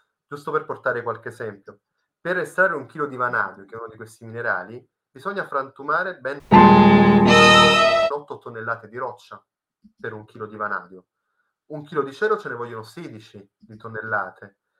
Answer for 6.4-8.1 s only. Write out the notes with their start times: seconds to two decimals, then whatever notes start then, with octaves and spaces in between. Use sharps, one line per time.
6.52 D#1 G#3 A5 C6
7.28 A#4 D#5 D#6 E6
7.76 E5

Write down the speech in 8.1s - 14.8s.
8 tonnellate di roccia per un chilo di vanadio un chilo di cero ce ne vogliono 16 di tonnellate,